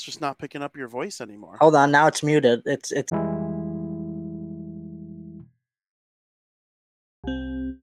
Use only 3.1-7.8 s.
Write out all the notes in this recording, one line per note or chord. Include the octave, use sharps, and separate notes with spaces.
F2 E3 G3 G#3 E4
C2 C4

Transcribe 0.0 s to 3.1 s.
just not picking up your voice anymore. Hold on, now it's muted. It's it